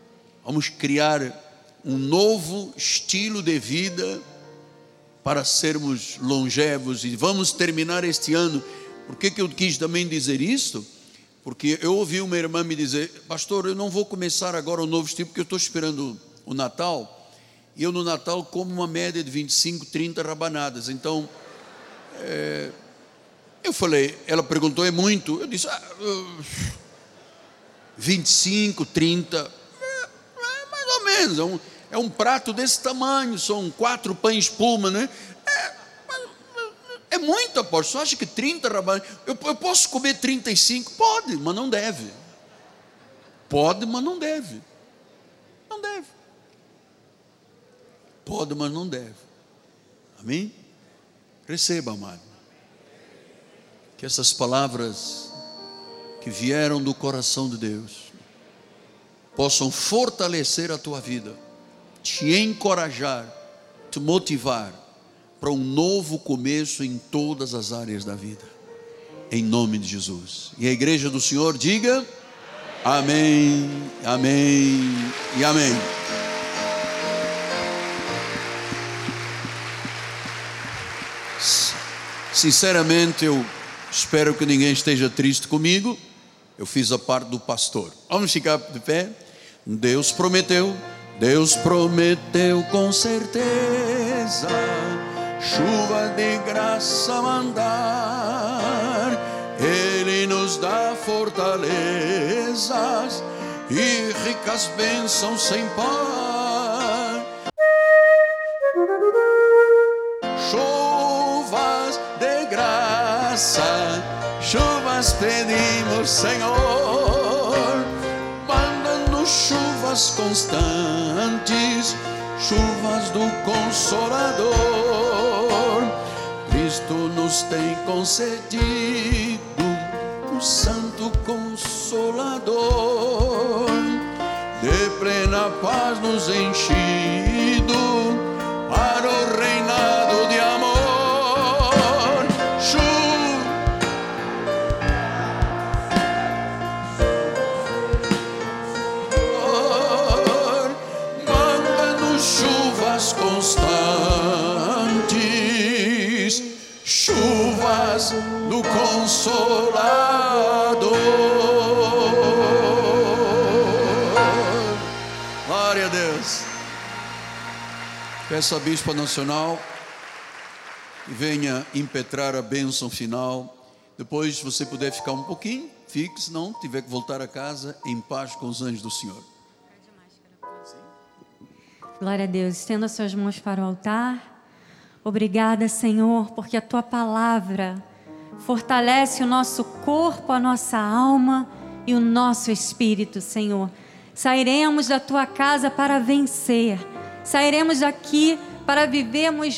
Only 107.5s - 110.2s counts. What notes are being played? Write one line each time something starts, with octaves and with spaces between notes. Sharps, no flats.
D#5
C#5
F4
G4
G#4
A#4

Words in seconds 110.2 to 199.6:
Chuvas de graça, chuvas pedimos, Senhor. Manda-nos chuvas constantes chuvas do Consolador. Cristo nos tem concedido o Santo Consolador, de plena paz nos enchido para o reinado de amor. Do Consolador. Glória a Deus. Peço à Bispa Nacional que venha impetrar a bênção final. Depois, se você puder ficar um pouquinho, fique, se não, tiver que voltar a casa em paz com os anjos do Senhor. Glória a Deus. Estenda suas mãos para o altar. Obrigada, Senhor, porque a tua palavra fortalece o nosso corpo, a nossa alma e o nosso espírito, Senhor. Sairemos da tua casa para vencer. Sairemos daqui para vivermos